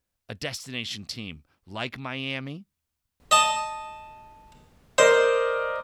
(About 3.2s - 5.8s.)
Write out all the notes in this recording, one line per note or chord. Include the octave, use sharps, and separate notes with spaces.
D#5 A5
A#4 C5 D5 D#5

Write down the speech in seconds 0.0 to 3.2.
a destination team like Miami,